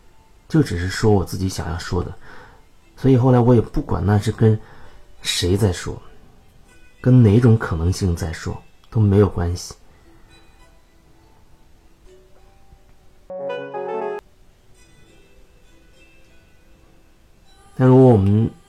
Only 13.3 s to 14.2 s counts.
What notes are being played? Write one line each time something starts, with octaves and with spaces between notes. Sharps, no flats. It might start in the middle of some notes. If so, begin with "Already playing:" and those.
Already playing: F#3
C#3
B4
C#3
F#3 G#4
A3 A4
G#4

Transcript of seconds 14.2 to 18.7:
但如果我们